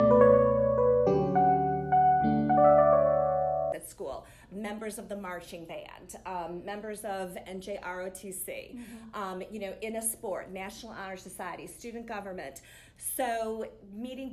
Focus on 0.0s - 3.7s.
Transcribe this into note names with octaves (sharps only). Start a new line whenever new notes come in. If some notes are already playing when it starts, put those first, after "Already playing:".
Already playing: C#2 B2 A3 D5
B4
C#5
B4
D2 D3 F#3 C#4 G4
F#5
F#5
D2 D3 A3 D4
F#5
D5
E5
D5
C#5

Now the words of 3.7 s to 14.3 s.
at school. Members of the marching band, um, members of NJROTC, um, you know, in a sport, National Honor Society, student government. So, meeting